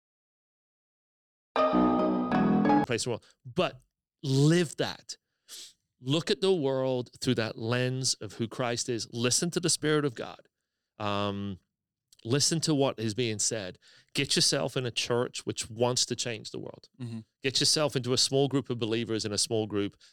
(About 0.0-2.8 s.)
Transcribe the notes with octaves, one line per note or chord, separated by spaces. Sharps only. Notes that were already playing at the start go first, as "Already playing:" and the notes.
C4 D5 D#5
B1
B1 D#5
E1 F#3 F#4
D3 C#5 G#5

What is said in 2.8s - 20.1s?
places in the world, but live that. Look at the world through that lens of who Christ is. Listen to the Spirit of God. Um, listen to what is being said. Get yourself in a church which wants to change the world. Mhm. Get yourself into a small group of believers in a small group